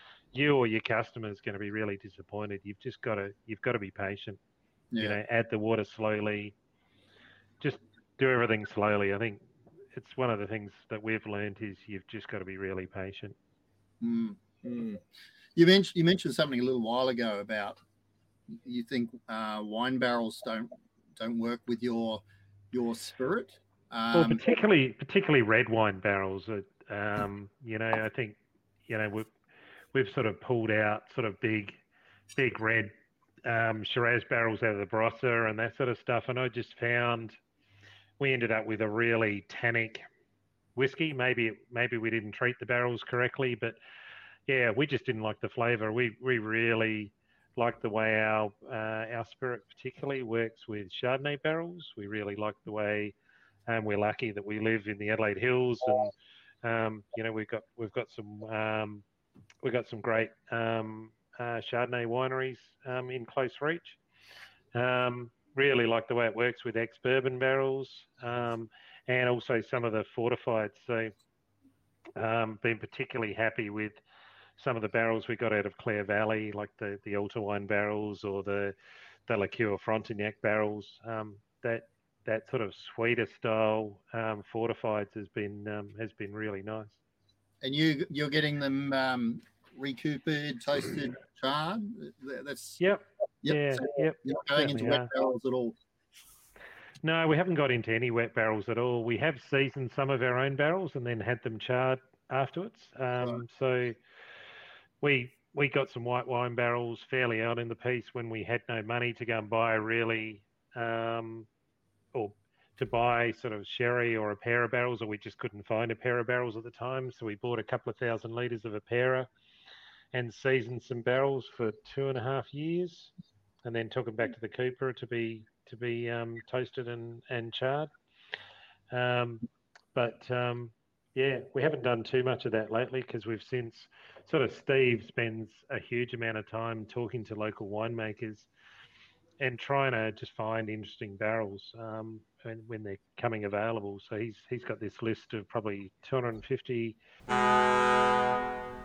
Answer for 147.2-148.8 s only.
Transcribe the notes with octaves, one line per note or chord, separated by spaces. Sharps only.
B2 G#3